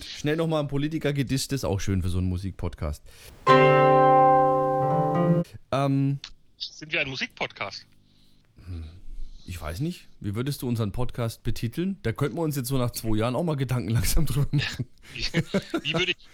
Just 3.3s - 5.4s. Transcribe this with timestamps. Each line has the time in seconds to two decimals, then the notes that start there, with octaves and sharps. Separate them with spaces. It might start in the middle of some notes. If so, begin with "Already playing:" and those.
3.47 D3 C4 G4 C5
4.82 D3
4.90 E3
5.14 F3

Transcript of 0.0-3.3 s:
Schnell nochmal ein Politiker gedisst, ist auch schön für so einen Musikpodcast.